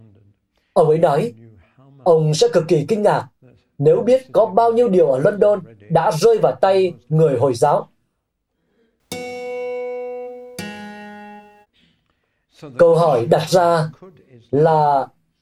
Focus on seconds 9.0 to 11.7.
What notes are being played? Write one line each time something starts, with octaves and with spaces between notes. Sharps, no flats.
B3
G#3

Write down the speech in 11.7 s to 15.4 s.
Câu hỏi đặt ra là